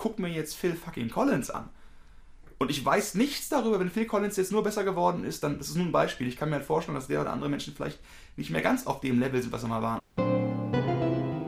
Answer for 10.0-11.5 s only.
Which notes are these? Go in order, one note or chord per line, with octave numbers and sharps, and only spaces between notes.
A#2 F#3 A3 C4 D4 C5
C3 E3 G#3 B3 B4
F4 F5
E4 E5
D#3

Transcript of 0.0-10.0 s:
gucke mir jetzt Phil fucking Collins an und ich weiß nichts darüber, wenn Phil Collins jetzt nur besser geworden ist, dann das ist nur ein Beispiel. Ich kann mir halt vorstellen, dass der oder andere Menschen vielleicht nicht mehr ganz auf dem Level sind, was sie mal waren,